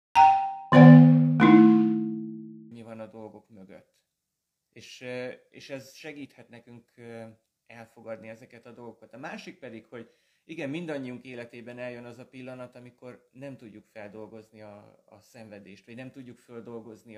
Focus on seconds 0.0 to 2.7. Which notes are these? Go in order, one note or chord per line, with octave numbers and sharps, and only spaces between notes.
G5 A#5
D#3 B3 C5 D5 F#5
A3 D#4 E4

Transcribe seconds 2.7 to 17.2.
mi van a dolgok mögött. És, és ez segíthet nekünk elfogadni ezeket a dolgokat. A másik pedig, hogy igen, mindannyiunk életében eljön az a pillanat, amikor nem tudjuk feldolgozni a, a szenvedést, vagy nem tudjuk feldolgozni